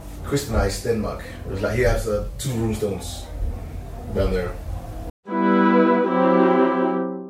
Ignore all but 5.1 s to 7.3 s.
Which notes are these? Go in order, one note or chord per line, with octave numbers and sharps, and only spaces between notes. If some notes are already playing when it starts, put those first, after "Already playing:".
G3 B3 E4 B4
F#3 C4 E4 G4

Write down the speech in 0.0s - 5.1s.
Christianized Denmark. It was like he has uh, two runestones down there.